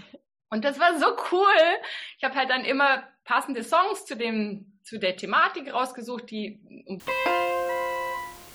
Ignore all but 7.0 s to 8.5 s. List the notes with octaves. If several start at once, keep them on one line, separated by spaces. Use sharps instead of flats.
C5 B5
F4
B5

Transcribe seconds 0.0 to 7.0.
Und das war so cool. Ich habe halt dann immer passende Songs zu dem zu der Thematik rausgesucht, die um